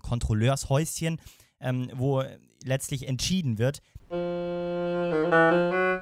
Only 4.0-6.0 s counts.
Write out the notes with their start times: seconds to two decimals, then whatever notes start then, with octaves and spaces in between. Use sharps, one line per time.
4.12 F3
5.12 D#3
5.24 F3
5.32 E3
5.51 F3
5.71 F#3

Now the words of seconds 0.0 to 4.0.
Kontrolleurshäuschen, ähm, wo letztlich entschieden wird,